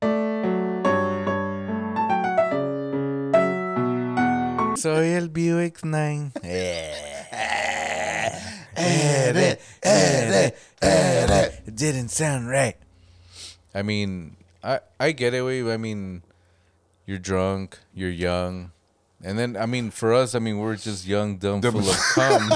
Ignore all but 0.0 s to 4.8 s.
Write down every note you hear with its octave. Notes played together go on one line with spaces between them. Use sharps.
A3 D5
F#3
G2 C#5
G2 C#5
A3
A5
F#3 G5
F#5
E5
C#3 D5
C#3
F#3 E5
B2
E2 F#5
A3 C#6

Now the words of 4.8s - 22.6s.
Soy el Buick 9. It didn't sound right. I mean, I I get it. I mean, you're drunk, you're young, and then I mean, for us, I mean, we're just young, dumb, full of cum.